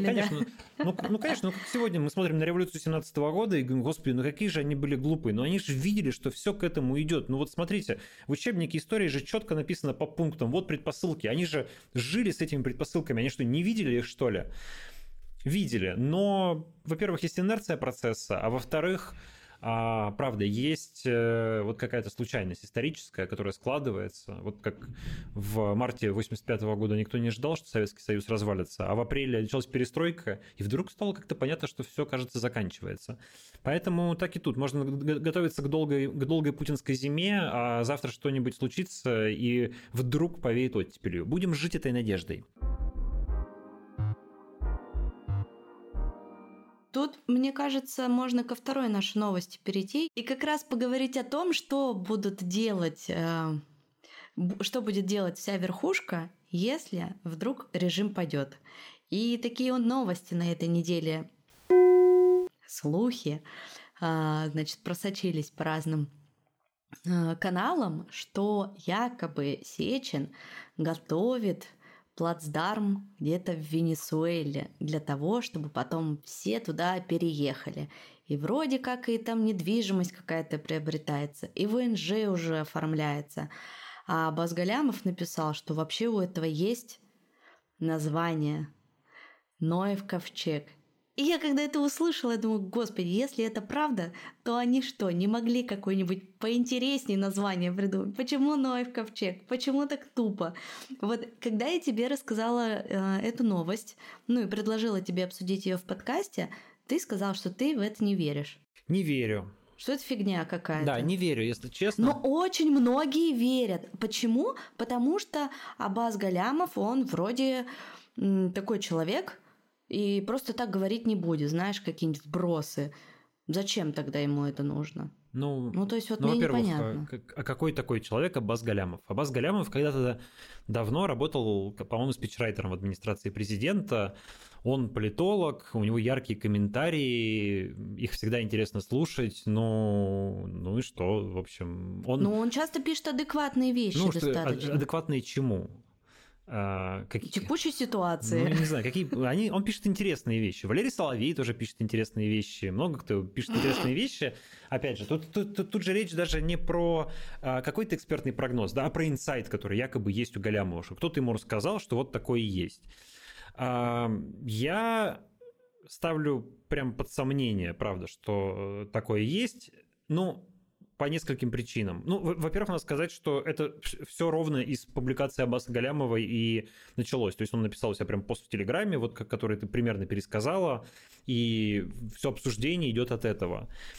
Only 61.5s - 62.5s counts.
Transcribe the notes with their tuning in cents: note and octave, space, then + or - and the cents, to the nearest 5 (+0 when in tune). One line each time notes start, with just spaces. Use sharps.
F#4 -35